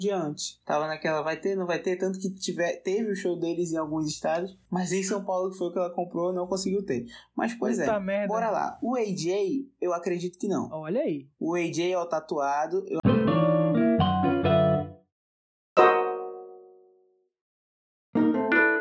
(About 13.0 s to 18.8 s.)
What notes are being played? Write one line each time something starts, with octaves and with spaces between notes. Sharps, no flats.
C2 C3 A3 B4 C5
D#3 E3 D4 F4 C#5 D5
A#3 E4
F#2 D#3 F#5 C6
C#4 F4 B4
F#2 D3 F4 B4 E5 F#5
F#4 A#4 C5 D#5 E6
A#3 D#4 A#4
A3 C4
D4 E4 A4 B4